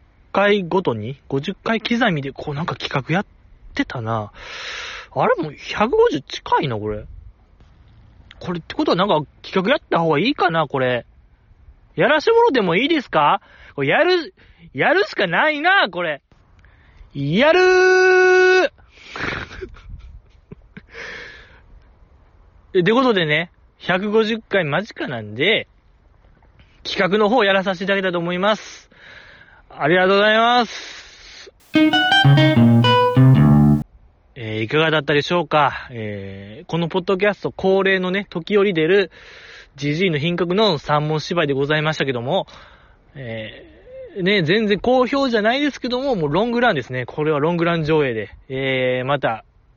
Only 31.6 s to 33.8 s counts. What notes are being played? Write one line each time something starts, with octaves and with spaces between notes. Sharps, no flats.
D#4
F#5
G5
C#3
D#4
A#2
B4
C3
D2